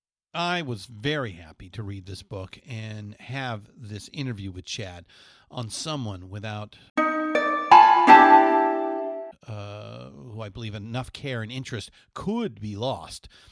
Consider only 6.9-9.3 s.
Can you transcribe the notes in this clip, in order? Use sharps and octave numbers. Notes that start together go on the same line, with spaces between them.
D#4
D5
F4 G#5 A5 B5
D4 E4 G4 A5